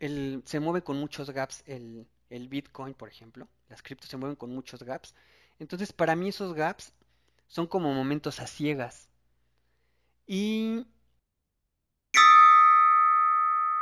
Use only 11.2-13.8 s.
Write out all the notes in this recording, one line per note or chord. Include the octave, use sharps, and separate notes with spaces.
D#6 E6 A6 B6 C#7 D7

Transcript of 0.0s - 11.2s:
se mueve con muchos gaps el, Bitcoin, por ejemplo. Las criptos se mueven con muchos gaps. Entonces, para mí esos gaps son como momentos a ciegas. Y,